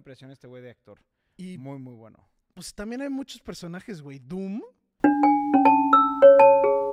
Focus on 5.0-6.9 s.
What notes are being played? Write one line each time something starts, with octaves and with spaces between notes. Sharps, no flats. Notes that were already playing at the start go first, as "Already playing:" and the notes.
D4
G#5
C#4
A5
E6
C#5
A5
G#4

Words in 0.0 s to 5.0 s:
impresión este güey de actor. Y Muy, muy bueno. pues también hay muchos personajes, güey. Doom.